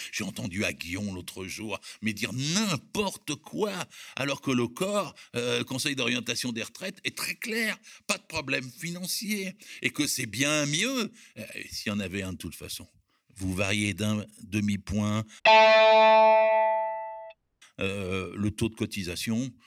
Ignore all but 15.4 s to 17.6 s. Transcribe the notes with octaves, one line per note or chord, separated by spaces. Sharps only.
E5 A5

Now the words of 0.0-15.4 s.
J'ai entendu à Guillon l'autre jour, mais dire n'importe quoi, alors que le corps, euh, Conseil d'orientation des retraites, est très clair. Pas de problème financier. Et que c'est bien mieux, euh, s'il y en avait un de toute façon vous variez d'un demi-point